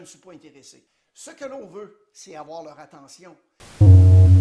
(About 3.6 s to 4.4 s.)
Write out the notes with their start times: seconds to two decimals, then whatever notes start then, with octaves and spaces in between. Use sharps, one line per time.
3.81 G#2
3.86 F#2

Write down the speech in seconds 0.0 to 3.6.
ne suis pas intéressé. Ce que l'on veut, c'est avoir leur attention.